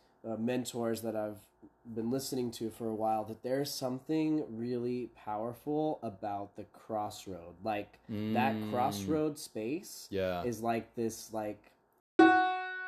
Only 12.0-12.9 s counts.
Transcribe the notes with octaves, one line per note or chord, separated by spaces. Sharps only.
F#4